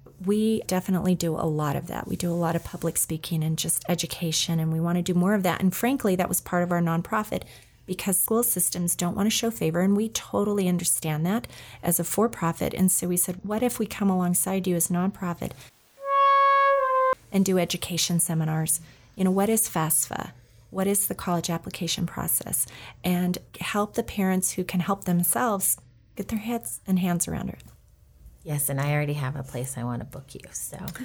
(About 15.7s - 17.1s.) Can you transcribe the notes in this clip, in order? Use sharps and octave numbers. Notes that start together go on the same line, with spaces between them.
C#5
C5